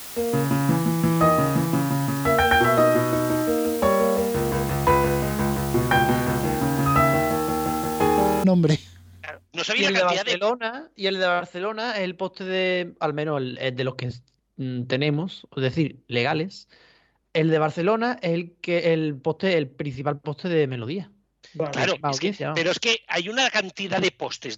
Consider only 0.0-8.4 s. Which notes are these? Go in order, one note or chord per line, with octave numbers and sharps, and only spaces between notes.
A#3
C#3
C#3
E3
E3
E3
D#2 D#5 D#6
C#3
E3
C#3
C#3
C#3
A#3 E5 E6
G5 G6
A#3
G5 G6
B2 E5 E6
D#4 D#5 D#6
B2
D#4
D#4
A#3
A#3
G3 C#5 C#6
A#3
A#3
C#2
C#2
C#2
C#2 B4 B5
C#2
G#3
C#2
C#2
B2
C#2 G5 G6
B2
C#2
D#2
C#3
C#3
D#6
D#2 E5 E6
D#2
D#2
D#2
D#2
D#2
D#2 G#4 G#5
G3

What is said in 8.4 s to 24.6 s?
nombre. No Y sabéis el la de cantidad de. Barcelona, y el de Barcelona es el poste de, al menos el, el de los que mm, tenemos, es decir, legales. El de Barcelona es el que el poste, el principal poste de melodía. Claro, es que- pero es que hay una cantidad de postes